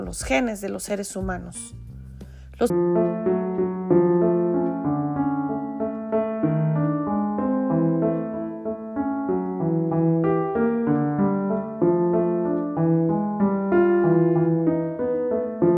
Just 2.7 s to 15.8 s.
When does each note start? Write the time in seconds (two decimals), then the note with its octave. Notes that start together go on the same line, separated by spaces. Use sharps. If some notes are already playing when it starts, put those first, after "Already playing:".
Already playing: F3
2.95 A3
3.26 F#3
3.58 F#3
3.90 F3
4.21 A3
4.54 C#4
4.84 D3
5.16 C#4
5.49 A3
5.80 A3
6.12 A3
6.43 D#3
6.75 D4
7.07 G#3
7.38 C4
7.70 E3
8.02 A3
8.33 E4
8.65 A3
8.96 C#4
9.29 F#3
9.60 E3
9.91 E3
10.24 G4
10.55 A#3
10.87 D3
11.18 G3
11.50 A3
11.82 F3
12.13 A3
12.45 D4
12.77 E3
13.09 G#3
13.40 G3
13.72 F4
14.04 E3
14.36 E3
14.67 D#4
14.99 B3
15.31 A3
15.62 F3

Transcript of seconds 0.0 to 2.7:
los genes de los seres humanos. Los